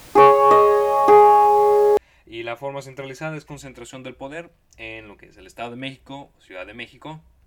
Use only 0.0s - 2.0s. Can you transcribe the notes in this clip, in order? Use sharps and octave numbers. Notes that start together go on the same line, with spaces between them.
G#4 C#5
D#5
G#4